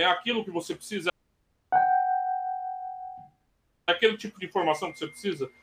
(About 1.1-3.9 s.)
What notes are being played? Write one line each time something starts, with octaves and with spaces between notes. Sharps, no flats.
F#5 G5